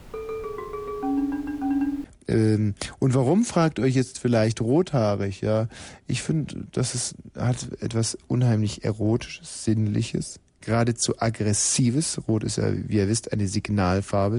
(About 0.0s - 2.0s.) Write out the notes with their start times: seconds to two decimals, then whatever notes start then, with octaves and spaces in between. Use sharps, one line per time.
0.14 A4
0.29 A4
0.44 G#4
0.58 F#4
0.73 G#4
0.87 G#4
1.03 C#4
1.17 D4
1.32 D4
1.47 D4
1.61 C#4
1.71 D4
1.81 D4